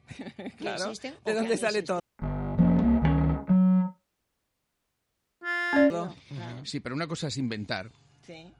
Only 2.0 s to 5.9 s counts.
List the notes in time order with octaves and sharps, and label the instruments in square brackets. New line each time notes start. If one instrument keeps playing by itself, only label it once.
[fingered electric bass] G1
F1 F3 A#3 C#4
C2 A#3
C#2 D#3 G3 C#4
F#3
[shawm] F4
[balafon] C#4 D5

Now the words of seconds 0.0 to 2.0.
¿Que claro. ¿De dónde sale existido?